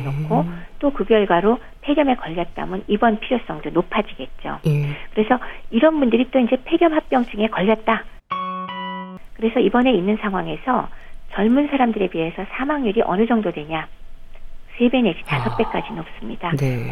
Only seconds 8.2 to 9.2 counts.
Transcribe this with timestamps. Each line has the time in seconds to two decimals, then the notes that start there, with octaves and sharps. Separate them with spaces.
8.31 F#3 C#6
8.68 F#3 B5